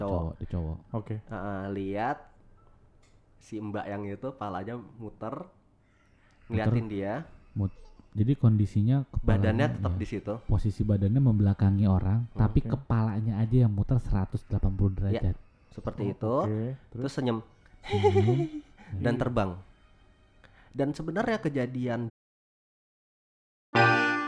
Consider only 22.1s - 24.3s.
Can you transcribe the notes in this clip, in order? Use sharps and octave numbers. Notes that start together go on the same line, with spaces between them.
A#2 D4 G4 D#7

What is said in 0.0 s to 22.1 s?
cowok. cowok itu cowok Oke. ah, ah, lihat si mbak yang itu palanya muter ngeliatin dia Mut- jadi kondisinya badannya tetap ya, di situ. Posisi badannya membelakangi orang tapi Oke. kepalanya aja yang muter 180 derajat. seperti Oh, itu. terus Terus? senyum. Senyum. dan terbang. Dan sebenarnya kejadian